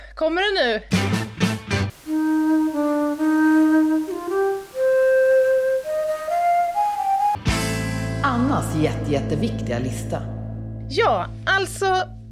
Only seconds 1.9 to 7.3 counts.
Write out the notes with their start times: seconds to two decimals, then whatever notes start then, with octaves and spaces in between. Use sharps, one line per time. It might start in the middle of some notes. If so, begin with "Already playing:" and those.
2.06 D#4
2.73 D4
3.17 D#4
4.07 G4
4.11 F4
4.29 G4
4.74 C5
5.85 D#5
6.08 D#5
6.30 F5
6.75 G#5
6.98 G5
7.19 G#5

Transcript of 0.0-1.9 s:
kommer det nu?